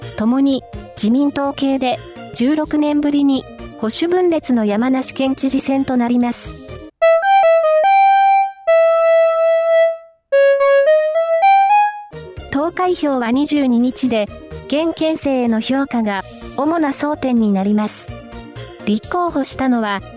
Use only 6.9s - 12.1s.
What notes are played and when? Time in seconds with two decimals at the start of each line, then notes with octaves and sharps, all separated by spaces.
7.02 E5
7.22 G5
7.43 E5
7.63 D#5
7.84 G5
8.67 E5
10.32 C#5
10.60 C#5
10.87 D#5
11.15 E5
11.42 G5
11.70 G#5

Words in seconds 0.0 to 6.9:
共に自民党系で 16年ぶりに 保守分裂の山梨県知事選となります。